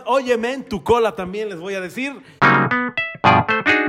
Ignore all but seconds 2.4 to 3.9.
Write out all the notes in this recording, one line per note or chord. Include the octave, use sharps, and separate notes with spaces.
C#3 F#3 G3 A#3 C4 D#4
B3
E5
G2 B2 F3 G#4 D5
A3 C5
D4 D#4 F#4 G#4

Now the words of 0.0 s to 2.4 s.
Oye, man, tu cola también les voy a decir.